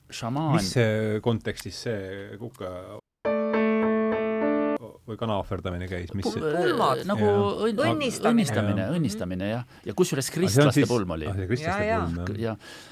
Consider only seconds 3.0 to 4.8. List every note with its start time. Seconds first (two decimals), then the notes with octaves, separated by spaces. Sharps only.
3.25 A3 D5
3.53 A3
3.83 A3
4.12 A3
4.41 D4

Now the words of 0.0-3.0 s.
šamaan mis see kontekstis see kuka